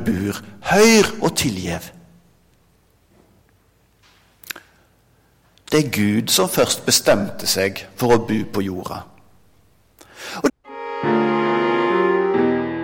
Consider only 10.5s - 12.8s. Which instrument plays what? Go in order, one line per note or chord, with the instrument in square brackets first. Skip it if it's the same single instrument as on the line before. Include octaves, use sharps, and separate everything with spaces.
[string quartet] C#4 G#4 A#4
[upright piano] D3 A3 [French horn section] G3 A#3 [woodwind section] F4
[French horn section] B2 E3 B3
[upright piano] F#3 [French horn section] G4
[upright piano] E2 B2 E3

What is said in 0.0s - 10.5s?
bor. Høyr og tilgjev. Det er Gud som først bestemte seg for å bo på jorda. Og